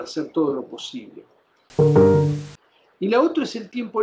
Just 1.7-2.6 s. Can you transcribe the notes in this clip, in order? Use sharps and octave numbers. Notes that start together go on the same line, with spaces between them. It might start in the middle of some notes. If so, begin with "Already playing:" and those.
D3 A#4
G2 A#4
D3